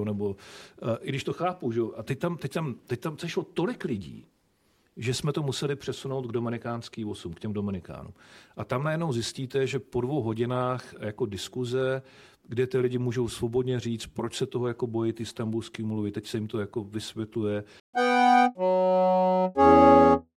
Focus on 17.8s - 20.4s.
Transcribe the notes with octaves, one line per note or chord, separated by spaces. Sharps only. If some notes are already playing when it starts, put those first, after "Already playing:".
B3 F#5 G5
F#3
E2 C#4 G#4 C#5